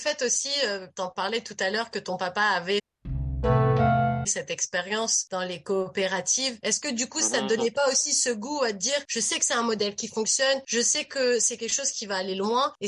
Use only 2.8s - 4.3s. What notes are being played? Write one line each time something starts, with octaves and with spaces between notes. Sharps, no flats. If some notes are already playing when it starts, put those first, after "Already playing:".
C2 D3
A2 C3 E3 A3 B3 B4
E2 A3 F5 F#5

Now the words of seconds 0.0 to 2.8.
fait aussi, euh, t'en parlais tout à l'heure que ton papa avait